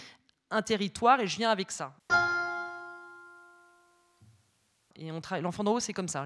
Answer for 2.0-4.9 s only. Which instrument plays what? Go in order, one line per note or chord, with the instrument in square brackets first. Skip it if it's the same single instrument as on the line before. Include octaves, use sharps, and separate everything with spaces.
[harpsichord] F4 F5 G#5